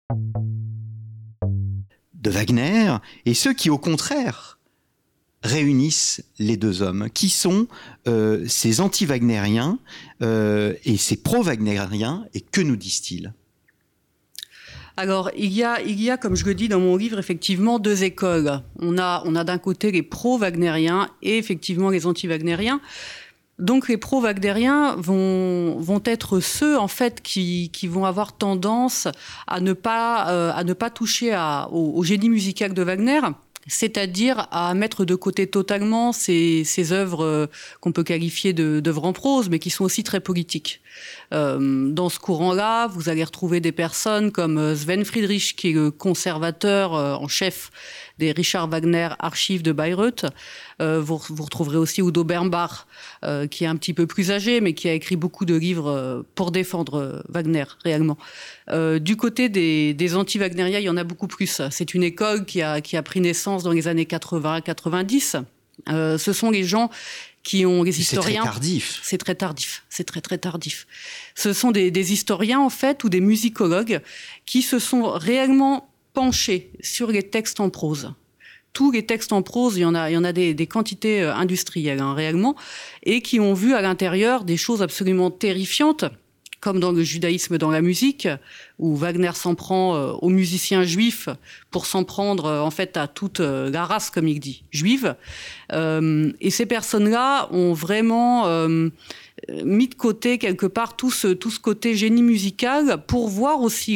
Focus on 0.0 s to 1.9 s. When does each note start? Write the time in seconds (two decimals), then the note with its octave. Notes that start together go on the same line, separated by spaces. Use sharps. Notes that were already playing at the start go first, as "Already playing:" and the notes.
0.10 B2
0.13 A2
0.35 A2
1.42 G2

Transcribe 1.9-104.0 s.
de Wagner et ceux qui, au contraire, réunissent les deux hommes, qui sont euh, ces anti-wagnériens euh, et ces pro-wagnériens, et que nous disent-ils? Alors, il y, a, il y a, comme je le dis dans mon livre, effectivement deux écoles. On a, on a d'un côté les pro-wagnériens et effectivement les anti-wagnériens. Donc les pro-wagnériens vont, vont être ceux en fait qui, qui vont avoir tendance à ne pas, euh, à ne pas toucher au, au, génie musical de Wagner, c'est-à-dire à mettre de côté totalement ces, ces œuvres euh, qu'on peut qualifier d'œuvres en prose, mais qui sont aussi très politiques. Euh, dans ce courant-là, vous allez retrouver des personnes comme euh, Sven Friedrich, qui est le conservateur en chef des Richard Wagner archives de Bayreuth. vous, vous, retrouverez aussi Udo Bernbach, qui est un petit peu plus âgé, mais qui a écrit beaucoup de livres pour défendre Wagner, réellement. du côté des, des anti-Wagneriens, il y en a beaucoup plus. C'est une école qui a, qui a pris naissance dans les années 80-90. Euh, ce sont les gens qui ont les historiens. C'est très tardif. C'est très tardif. C'est très très tardif. Ce sont des, des, historiens en fait ou des musicologues qui se sont réellement penchés sur les textes en prose. Tous les textes en prose, il y en a, il y en a des, des quantités euh, industrielles hein, réellement, et qui ont vu à l'intérieur des choses absolument terrifiantes comme dans le judaïsme dans la musique, où Wagner s'en prend euh, aux musiciens juifs pour s'en prendre euh, en fait à toute euh, la race, comme il dit, juive. et ces personnes-là ont vraiment mis de côté quelque part tout ce, tout ce côté génie musical pour voir aussi